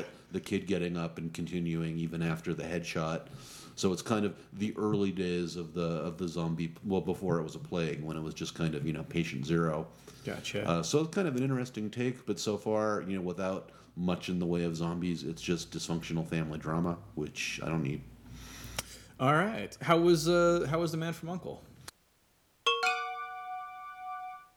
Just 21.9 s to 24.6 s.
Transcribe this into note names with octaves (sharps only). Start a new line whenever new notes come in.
A#4 C#6 E7
F#5 D6 F6 D#7